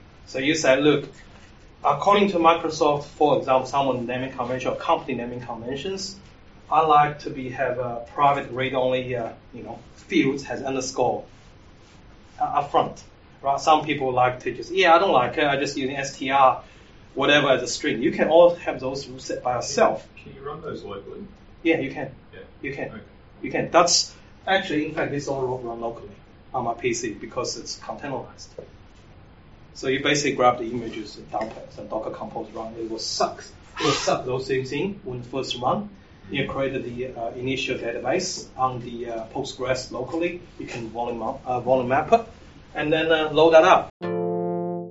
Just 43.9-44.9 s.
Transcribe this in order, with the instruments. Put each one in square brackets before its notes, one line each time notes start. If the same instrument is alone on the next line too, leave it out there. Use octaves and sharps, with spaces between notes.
[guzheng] A2 F4 D5 [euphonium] F3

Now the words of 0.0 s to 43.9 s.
So you say, look, according to Microsoft, for example, someone naming convention or company naming conventions, I like to be have a private read-only, uh, you know, fields has underscore uh, up front. Right? Some people like to just, yeah, I don't like it. I just use str, whatever as a string. You can all have those rules set by yourself. Can you run those locally? Yeah, you can. You can. Okay. You can. That's actually, in fact, this all run locally on my PC because it's containerized. So you basically grab the images and dump it, and Docker Compose run. It will suck. It will suck those things in when first run. You create the uh, initial database on the uh, Postgres locally. You can volume map, uh, volume map it, and then uh, load that up.